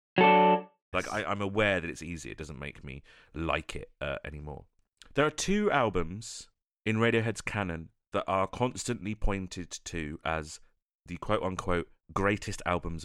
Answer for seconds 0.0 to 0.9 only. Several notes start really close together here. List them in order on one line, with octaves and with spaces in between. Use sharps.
F#3 A4 D4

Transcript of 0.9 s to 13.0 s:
Like I, I'm aware that it's easy. It doesn't make me like it uh, anymore. There are two albums in Radiohead's canon that are constantly pointed to as the quote unquote greatest albums